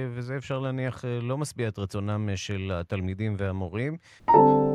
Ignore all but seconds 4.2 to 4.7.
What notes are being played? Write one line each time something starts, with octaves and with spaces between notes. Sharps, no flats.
A#5
D3 G3 C4 A4 A5